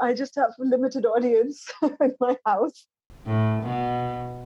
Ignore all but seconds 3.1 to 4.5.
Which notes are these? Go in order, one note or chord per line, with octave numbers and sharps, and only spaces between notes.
A2
B2